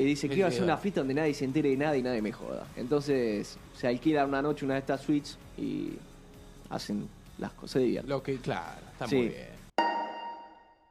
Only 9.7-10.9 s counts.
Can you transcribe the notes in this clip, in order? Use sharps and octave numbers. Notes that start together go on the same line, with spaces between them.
A#5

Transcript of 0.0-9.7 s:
dice sí, que va a sí, hacer una fiesta donde nadie se entere de nada y nadie me joda. Entonces se alquila una noche una de estas suites y hacen las cosas, se divierten. Lo que, claro, está Sí. muy bien.